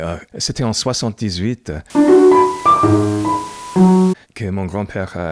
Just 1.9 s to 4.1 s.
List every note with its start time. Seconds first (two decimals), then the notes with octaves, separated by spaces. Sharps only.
1.95 D4
2.08 F#4
2.31 B5
2.66 D6
2.83 G#2
3.25 B5
3.76 F#3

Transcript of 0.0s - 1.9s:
Euh, c'était en 78